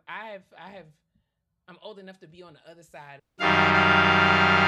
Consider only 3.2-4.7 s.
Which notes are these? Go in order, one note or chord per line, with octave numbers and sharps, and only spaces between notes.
F#2 D#3 G3 F5
F5